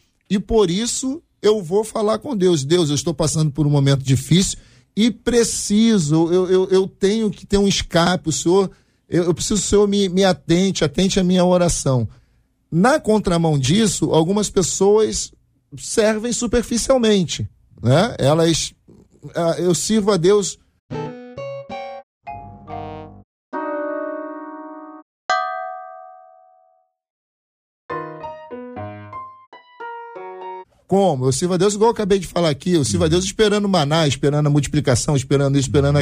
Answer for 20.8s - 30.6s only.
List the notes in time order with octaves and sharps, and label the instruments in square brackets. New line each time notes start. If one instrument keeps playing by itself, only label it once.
[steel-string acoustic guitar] B2 D#3 B3 C4 G#4 A4
B3
C3 C#5
A#3 C5 C#5 F#5 G5
[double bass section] G#1 C#2 G2 [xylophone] F5 G#5
[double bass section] G1 [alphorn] D#3 [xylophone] F5 F#5 D6
[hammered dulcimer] D4 D#4 F#4 D#5
[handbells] E5 F#5 D6 D#6 G6
[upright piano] D#3 F4 B4 D#5 C6 A6
D#5 A#5
B3
G#2
C6
[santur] B5
A#4
F#3
A#5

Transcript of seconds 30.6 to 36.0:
como? Eu sirvo a Deus igual eu acabei de falar aqui, eu sirvo uhum. a Deus esperando maná, esperando a multiplicação, esperando isso, esperando uhum.